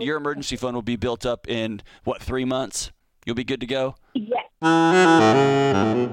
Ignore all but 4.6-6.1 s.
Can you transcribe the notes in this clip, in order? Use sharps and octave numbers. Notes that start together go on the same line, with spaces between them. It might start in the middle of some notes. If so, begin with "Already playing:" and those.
E3
F#3
E3
A2
C#3
G2
A2
B2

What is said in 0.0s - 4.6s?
your emergency fund will be built up in what, three months? You'll be good to go? Yes.